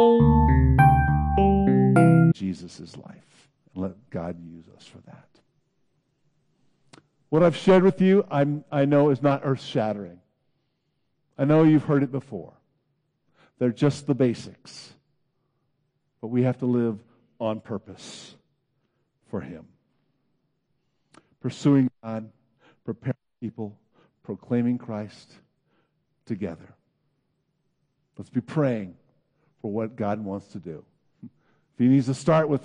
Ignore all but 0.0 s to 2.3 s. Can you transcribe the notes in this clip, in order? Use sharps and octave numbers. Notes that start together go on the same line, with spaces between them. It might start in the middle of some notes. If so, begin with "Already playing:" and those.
Already playing: A#3 A5
D2
C3
D2 G5
D2
G3
C3
E3 F5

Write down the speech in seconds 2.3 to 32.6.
Jesus is life and let God use us for that. What I've shared with you, I'm, I know is not earth shattering. I know you've heard it before. They're just the basics. but we have to live on purpose for Him. Pursuing God, preparing people, proclaiming Christ together. Let's be praying for what God wants to do. If He needs to start with